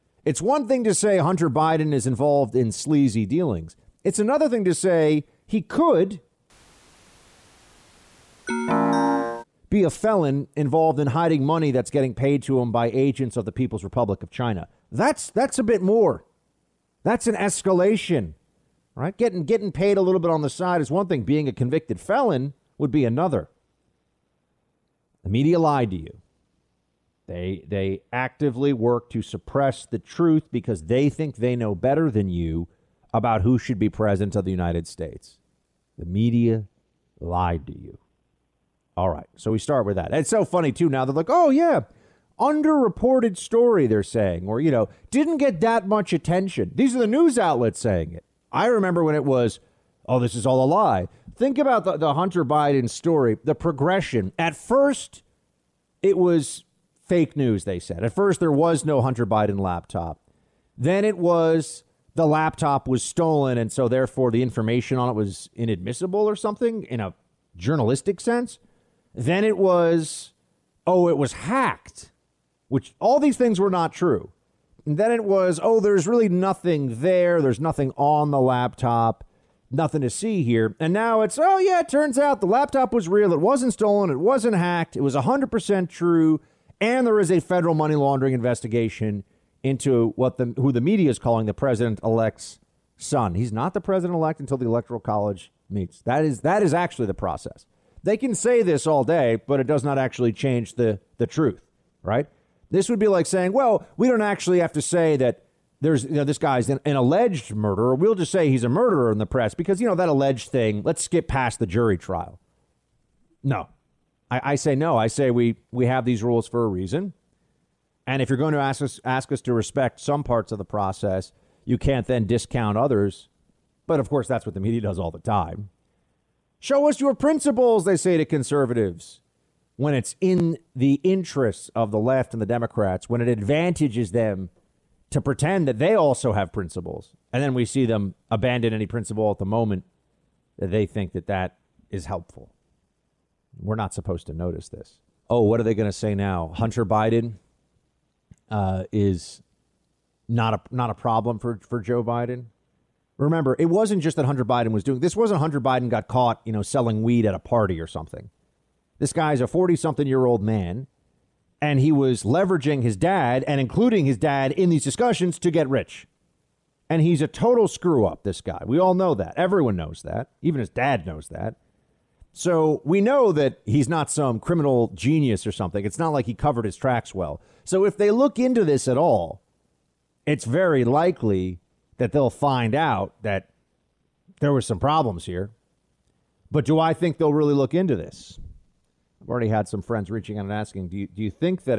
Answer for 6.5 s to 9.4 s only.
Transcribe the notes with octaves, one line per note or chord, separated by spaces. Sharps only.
A#3 F#4 F#6
A#2 E3 A3 C#4
A#5 G6